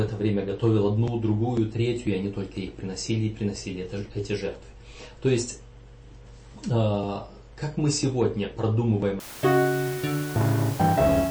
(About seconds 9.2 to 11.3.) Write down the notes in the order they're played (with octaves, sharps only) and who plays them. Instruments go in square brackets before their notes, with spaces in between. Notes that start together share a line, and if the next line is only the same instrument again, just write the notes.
[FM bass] C#3 [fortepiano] F#4 D#5
[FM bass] D3
[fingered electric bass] A2 C#3
[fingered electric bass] G2 E3 [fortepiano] G5
[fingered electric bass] F1 C#2 C#3 [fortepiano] C#4 E5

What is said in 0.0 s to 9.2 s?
это время готовил одну, другую, третью, и они только их приносили и приносили это, эти жертвы. То есть как мы сегодня продумываем